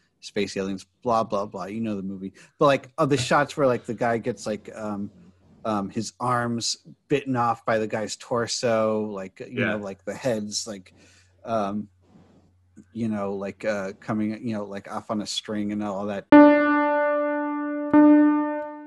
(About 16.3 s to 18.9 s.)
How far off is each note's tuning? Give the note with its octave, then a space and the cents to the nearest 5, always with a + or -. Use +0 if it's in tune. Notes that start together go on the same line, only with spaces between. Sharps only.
D4 +0
D4 +25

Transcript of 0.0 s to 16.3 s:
space aliens, blah blah blah. You know the movie, but like of the shots where like the guy gets like um, um, his arms bitten off by the guy's torso, like you Yeah. know, like the heads, like um, you know, like uh, coming, you know, like off on a string and all that